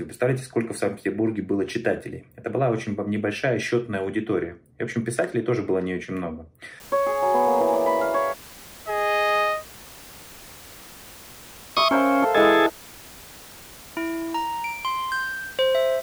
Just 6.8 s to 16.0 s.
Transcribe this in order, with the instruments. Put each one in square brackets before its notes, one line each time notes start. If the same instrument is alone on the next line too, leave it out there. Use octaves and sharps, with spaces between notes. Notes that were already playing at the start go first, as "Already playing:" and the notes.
[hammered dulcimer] C#5
G#4
F#3
B3
A#3
E3
D5
B5
F5
C#5
[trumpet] G#4 [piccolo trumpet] D#5
[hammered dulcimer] E5 C6 [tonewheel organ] C#6 D#6
[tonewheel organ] C#4 [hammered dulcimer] A#4 C5 F5
[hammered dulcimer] A4
[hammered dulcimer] E3 G#3 [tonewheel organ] G#4 A4
[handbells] E4
A#5
D7
C6
G6
C5
E5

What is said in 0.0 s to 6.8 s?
Вы представляете, сколько в Санкт-Петербурге было читателей? Это была очень небольшая счетная аудитория. И, в общем, писателей тоже было не очень много.